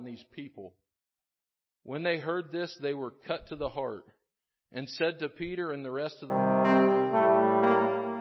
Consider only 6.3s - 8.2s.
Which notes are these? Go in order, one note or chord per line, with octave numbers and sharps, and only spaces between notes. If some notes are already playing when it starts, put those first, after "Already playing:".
Already playing: C3 D#3 G3
C4
A2 G3 A3
A#3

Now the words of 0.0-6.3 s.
these people. When they heard this, they were cut to the heart and said to Peter and the rest of